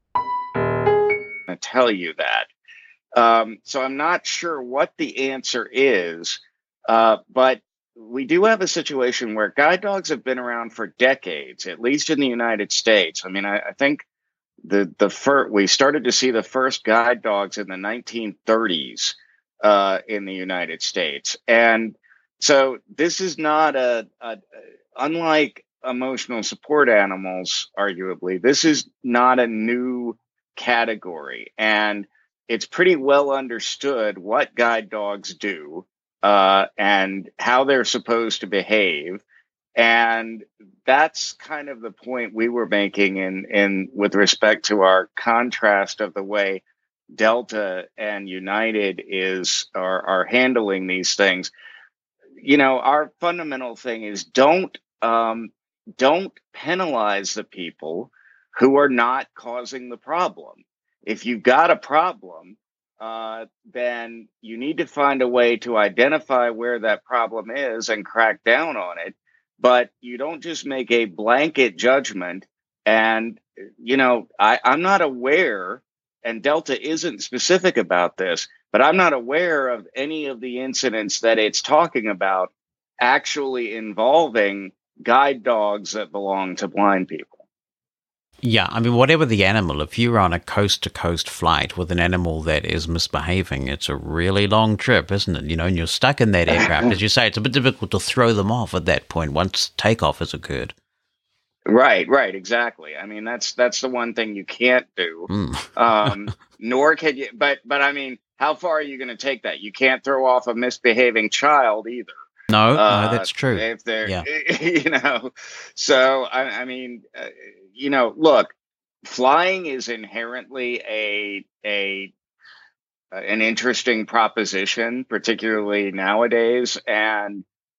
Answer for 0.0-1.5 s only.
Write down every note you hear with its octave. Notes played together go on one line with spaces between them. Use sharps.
B5
D#1
G#4
C#7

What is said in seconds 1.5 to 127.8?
to tell you that. Um, so I'm not sure what the answer is, uh, but we do have a situation where guide dogs have been around for decades, at least in the United States. I mean, I, I think the the first we started to see the first guide dogs in the 1930s uh, in the United States, and so this is not a, a unlike emotional support animals. Arguably, this is not a new category, and it's pretty well understood what guide dogs do uh, and how they're supposed to behave and that's kind of the point we were making in in with respect to our contrast of the way delta and united is are, are handling these things. You know our fundamental thing is don't um, don't penalize the people who are not causing the problem. If you've got a problem uh, then you need to find a way to identify where that problem is and crack down on it but you don't just make a blanket judgment. And, you know, I, I'm not aware, and Delta isn't specific about this, but I'm not aware of any of the incidents that it's talking about actually involving guide dogs that belong to blind people. Yeah, I mean, whatever the animal, if you're on a coast to coast flight with an animal that is misbehaving, it's a really long trip, isn't it? You know, and you're stuck in that aircraft. As you say, it's a bit difficult to throw them off at that point once takeoff has occurred. Right, right, exactly. I mean, that's that's the one thing you can't do. Mm. um, nor can you, but but I mean, how far are you going to take that? You can't throw off a misbehaving child either. No, uh, no, that's true. If they're, yeah. you know, so I, I mean, uh, you know, look, flying is inherently a a an interesting proposition, particularly nowadays, and